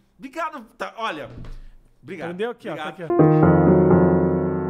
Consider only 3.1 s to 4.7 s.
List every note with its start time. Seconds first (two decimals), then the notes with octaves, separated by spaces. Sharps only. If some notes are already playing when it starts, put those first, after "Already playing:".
Already playing: F4
3.19 D#3
3.43 F2
3.67 F#3
3.91 F2